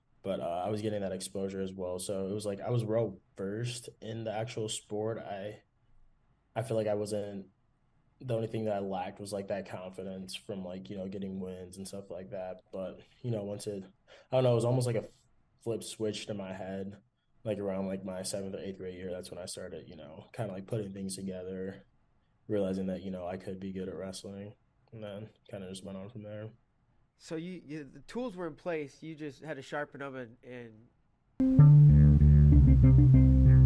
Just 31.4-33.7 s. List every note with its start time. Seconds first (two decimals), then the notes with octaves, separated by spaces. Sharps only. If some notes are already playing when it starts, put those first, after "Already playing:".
Already playing: C4
31.59 D3
31.89 D2
32.20 D2
32.52 C2 D4
32.67 C4
32.83 C3 C4
32.98 D4
33.14 C2 C4
33.46 C3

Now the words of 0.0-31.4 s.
But uh, I was getting that exposure as well, so it was like I was well versed in the actual sport. I, I feel like I wasn't the only thing that I lacked was like that confidence from like, you know, getting wins and stuff like that. But, you know, once it, I don't know, it was almost like a flip switch to my head, like around like my seventh or eighth grade year. That's when I started, you know, kind of like putting things together realizing that, you know, I could be good at wrestling. And then kind of just went on from there. So you, you the tools were in place. You just had to sharpen them and, and